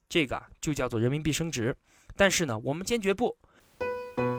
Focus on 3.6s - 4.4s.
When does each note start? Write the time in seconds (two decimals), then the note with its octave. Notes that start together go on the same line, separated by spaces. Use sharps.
3.81 B4
4.17 B2 B4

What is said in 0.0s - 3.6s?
这个啊就叫做人民币升值。但是呢，我们坚决不，